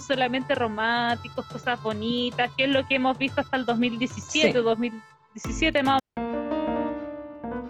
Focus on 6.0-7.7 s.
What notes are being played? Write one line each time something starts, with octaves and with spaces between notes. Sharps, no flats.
A#3
D4
D#4
A#3
D4
A#3
B3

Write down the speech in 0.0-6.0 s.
solamente románticos, cosas bonitas, que es lo que hemos visto hasta el 2017, 2017 más